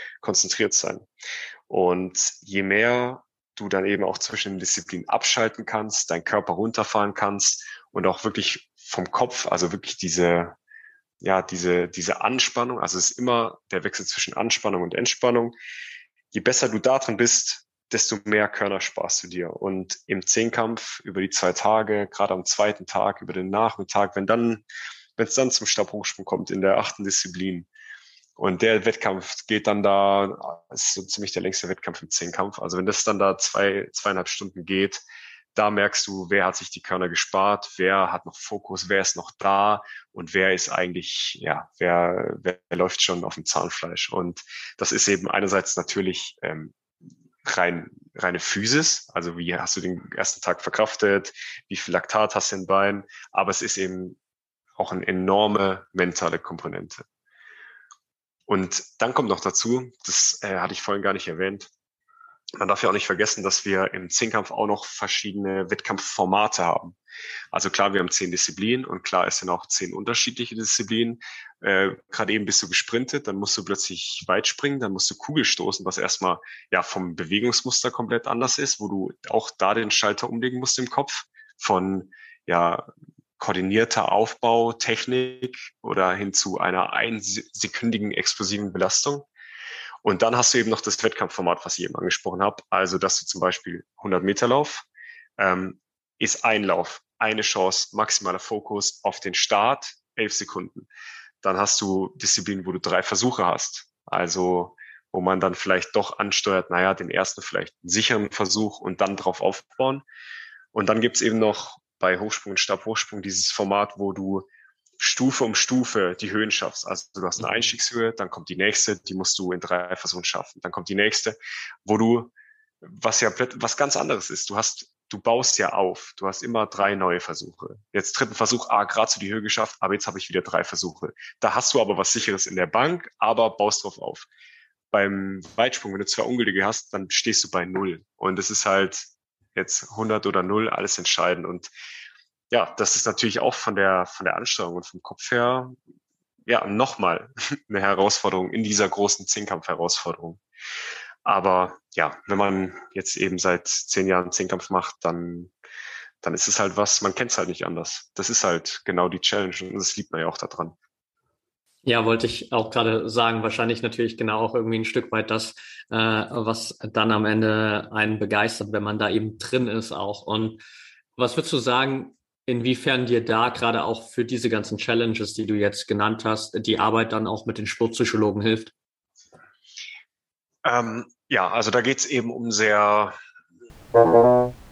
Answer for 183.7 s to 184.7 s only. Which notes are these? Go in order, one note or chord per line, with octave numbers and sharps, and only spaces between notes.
A#2
E2
A#2
B2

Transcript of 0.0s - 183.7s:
konzentriert sein. Und je mehr du dann eben auch zwischen den Disziplinen abschalten kannst, deinen Körper runterfahren kannst und auch wirklich vom Kopf, also wirklich diese, ja, diese, diese Anspannung, also es ist immer der Wechsel zwischen Anspannung und Entspannung. Je besser du da drin bist, desto mehr Körner sparst du dir. Und im Zehnkampf über die zwei Tage, gerade am zweiten Tag, über den Nachmittag, wenn dann wenn es dann zum Stabhochsprung kommt in der achten Disziplin. Und der Wettkampf geht dann da, ist so ziemlich der längste Wettkampf im Zehnkampf. Also wenn das dann da zwei, zweieinhalb Stunden geht, da merkst du, wer hat sich die Körner gespart, wer hat noch Fokus, wer ist noch da und wer ist eigentlich, ja, wer, wer läuft schon auf dem Zahnfleisch. Und das ist eben einerseits natürlich ähm, rein, reine Physis, also wie hast du den ersten Tag verkraftet, wie viel Laktat hast du im Bein, aber es ist eben auch eine enorme mentale Komponente. Und dann kommt noch dazu, das äh, hatte ich vorhin gar nicht erwähnt, man darf ja auch nicht vergessen, dass wir im Zehnkampf auch noch verschiedene Wettkampfformate haben. Also klar, wir haben zehn Disziplinen und klar, es sind auch zehn unterschiedliche Disziplinen. Äh, Gerade eben bist du gesprintet, dann musst du plötzlich weit springen, dann musst du Kugel stoßen, was erstmal ja vom Bewegungsmuster komplett anders ist, wo du auch da den Schalter umlegen musst im Kopf von ja koordinierter Aufbau, Technik oder hin zu einer einsekündigen explosiven Belastung. Und dann hast du eben noch das Wettkampfformat, was ich eben angesprochen habe. Also, dass du zum Beispiel 100 Meter Lauf ähm, ist ein Lauf, eine Chance, maximaler Fokus auf den Start, elf Sekunden. Dann hast du Disziplinen, wo du drei Versuche hast. Also, wo man dann vielleicht doch ansteuert, naja, den ersten vielleicht einen sicheren Versuch und dann drauf aufbauen. Und dann gibt's eben noch bei Hochsprung und Stabhochsprung dieses Format, wo du Stufe um Stufe die Höhen schaffst. Also du hast eine mhm. Einstiegshöhe, dann kommt die nächste, die musst du in drei Versuchen schaffen. Dann kommt die nächste, wo du, was ja was ganz anderes ist. Du hast, du baust ja auf. Du hast immer drei neue Versuche. Jetzt dritten Versuch, ah, gerade zu die Höhe geschafft, aber jetzt habe ich wieder drei Versuche. Da hast du aber was sicheres in der Bank, aber baust drauf auf. Beim Weitsprung, wenn du zwei Ungültige hast, dann stehst du bei null. Und es ist halt, jetzt 100 oder 0 alles entscheiden. Und ja, das ist natürlich auch von der, von der Anstrengung und vom Kopf her, ja, nochmal eine Herausforderung in dieser großen Zehnkampf-Herausforderung. Aber ja, wenn man jetzt eben seit zehn Jahren Zehnkampf macht, dann, dann ist es halt was, man kennt es halt nicht anders. Das ist halt genau die Challenge und das liebt man ja auch daran. Ja, wollte ich auch gerade sagen, wahrscheinlich natürlich genau auch irgendwie ein Stück weit das, äh, was dann am Ende einen begeistert, wenn man da eben drin ist auch. Und was würdest du sagen, inwiefern dir da gerade auch für diese ganzen Challenges, die du jetzt genannt hast, die Arbeit dann auch mit den Sportpsychologen hilft? Ähm, ja, also da geht's eben um sehr,